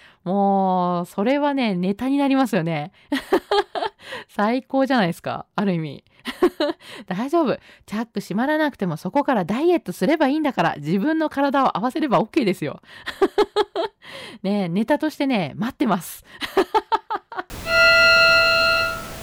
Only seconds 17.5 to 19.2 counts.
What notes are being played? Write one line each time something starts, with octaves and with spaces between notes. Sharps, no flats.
E5 F6